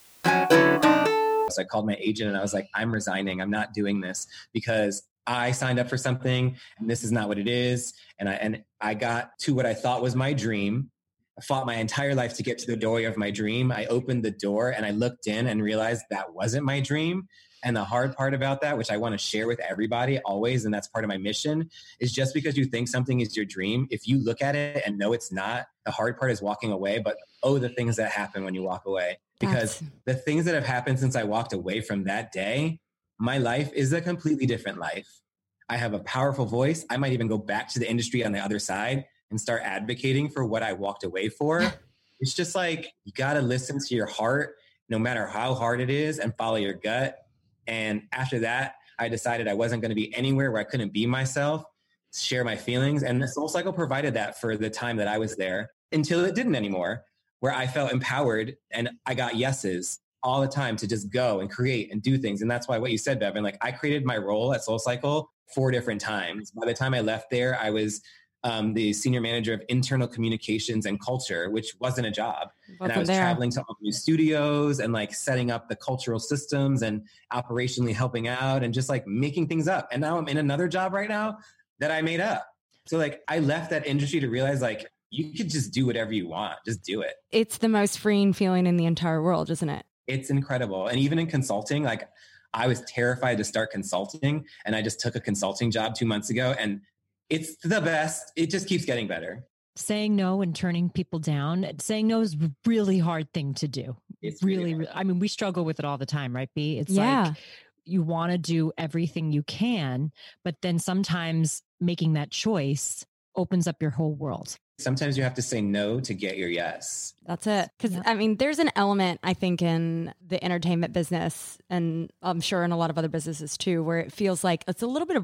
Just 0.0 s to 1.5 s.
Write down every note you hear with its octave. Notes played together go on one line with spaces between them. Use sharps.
F2 F#3 C#4 G#5
D3 F#3 B3 C#4 E4 B4
F#2 C3 D4 D#4
A4